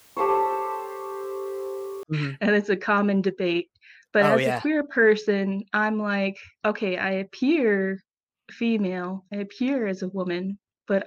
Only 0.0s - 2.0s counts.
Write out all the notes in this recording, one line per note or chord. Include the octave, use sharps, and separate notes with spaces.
G4 A4 C5 C#5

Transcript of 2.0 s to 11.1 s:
Mhm. And it's a common debate. But Oh, as yeah. a queer person, I'm like, okay, I appear female, I appear as a woman, but